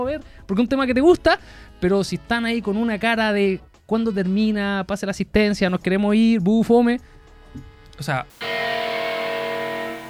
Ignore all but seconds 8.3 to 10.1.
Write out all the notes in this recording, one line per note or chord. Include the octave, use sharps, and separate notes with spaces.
A#3 E4